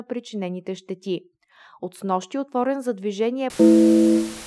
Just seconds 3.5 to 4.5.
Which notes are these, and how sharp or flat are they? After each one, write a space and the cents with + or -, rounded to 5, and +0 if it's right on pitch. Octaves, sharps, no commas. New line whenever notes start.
A3 +0 E4 +0 B4 +40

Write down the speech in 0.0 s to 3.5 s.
причинените щети. От снощи отворен за движение